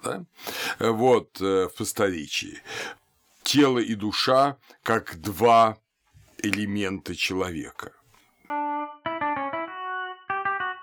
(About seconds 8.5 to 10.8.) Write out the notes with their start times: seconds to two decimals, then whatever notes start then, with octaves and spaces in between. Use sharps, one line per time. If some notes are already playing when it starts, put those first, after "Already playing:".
Already playing: D4
9.06 E4
9.21 D4
9.36 C#4
9.53 E4
9.68 F#4
10.30 G4
10.45 G4
10.60 F#4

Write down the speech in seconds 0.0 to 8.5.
Да? Э, вот э, в просторечии. Тело и душа как два элемента человека.